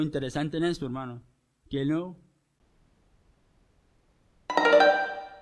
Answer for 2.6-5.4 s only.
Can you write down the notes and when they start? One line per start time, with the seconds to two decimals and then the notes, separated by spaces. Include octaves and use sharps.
4.50 B5
4.57 A#5
4.65 A#4
4.73 D5
4.80 G5